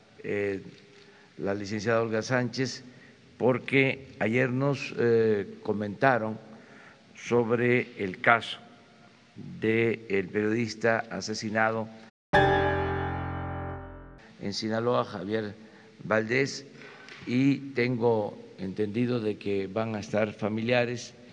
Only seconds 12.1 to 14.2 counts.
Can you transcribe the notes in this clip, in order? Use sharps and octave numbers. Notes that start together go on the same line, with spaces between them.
F1 D4 G4 G#5 G#6 A6